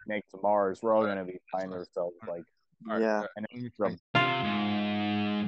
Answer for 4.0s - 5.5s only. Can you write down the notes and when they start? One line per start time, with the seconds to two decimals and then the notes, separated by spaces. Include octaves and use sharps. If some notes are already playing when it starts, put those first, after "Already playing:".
4.15 C3 F4
4.43 G#2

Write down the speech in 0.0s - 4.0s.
make it to Mars, we're all gonna be finding ourselves like yeah, an extra